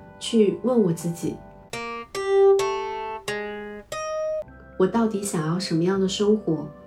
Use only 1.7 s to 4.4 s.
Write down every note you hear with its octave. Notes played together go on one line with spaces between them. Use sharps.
A#3
G4
A3
G#3
D#5